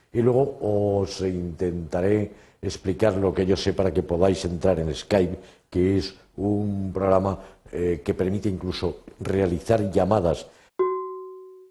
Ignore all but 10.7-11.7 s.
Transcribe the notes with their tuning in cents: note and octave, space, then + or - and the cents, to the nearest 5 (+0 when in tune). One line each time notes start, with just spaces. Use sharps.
F#4 +20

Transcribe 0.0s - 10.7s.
y luego os intentaré explicar lo que yo sé para que podáis entrar en Skype, que es un programa eh, que permite incluso realizar llamadas